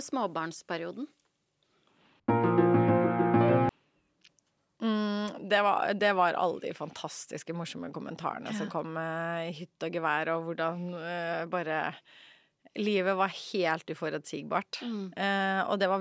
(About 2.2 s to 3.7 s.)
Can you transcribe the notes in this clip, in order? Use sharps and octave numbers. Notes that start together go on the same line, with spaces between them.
A#2 A#4
F3
F3
A#2
A#2 C5
F3
F3
A#2
D5
C3 C5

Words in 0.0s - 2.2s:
småbarnsperioden?